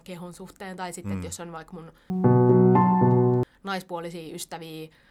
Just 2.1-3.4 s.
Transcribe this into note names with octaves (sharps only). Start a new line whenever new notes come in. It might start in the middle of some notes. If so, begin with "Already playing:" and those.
Already playing: F#3
B2
F#3
F#3 A5 C6
B2